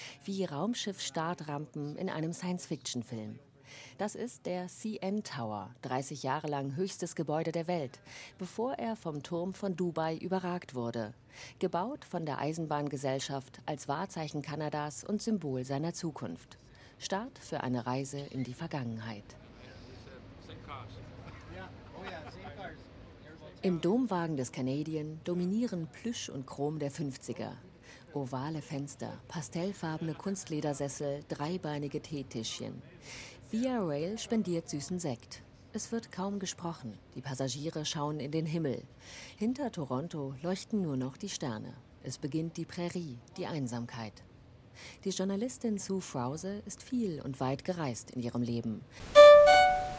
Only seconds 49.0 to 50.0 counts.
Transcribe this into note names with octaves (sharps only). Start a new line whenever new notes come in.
D5
F#5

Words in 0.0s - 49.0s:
wie Raumschiff-Startrampen in einem Science-Fiction-Film. Das ist der CN Tower, 30 Jahre lang höchstes Gebäude der Welt, bevor er vom Turm von Dubai überragt wurde. Gebaut von der Eisenbahngesellschaft als Wahrzeichen Kanadas und Symbol seiner Zukunft. Start für eine Reise in die Vergangenheit. Im Domwagen des Canadian dominieren Plüsch und Chrom der 50er. Ovale Fenster, pastellfarbene Kunstledersessel, dreibeinige Teetischchen. Via Rail spendiert süßen Sekt. Es wird kaum gesprochen. Die Passagiere schauen in den Himmel. Hinter Toronto leuchten nur noch die Sterne. Es beginnt die Prärie, die Einsamkeit. Die Journalistin Sue Frause ist viel und weit gereist in ihrem Leben.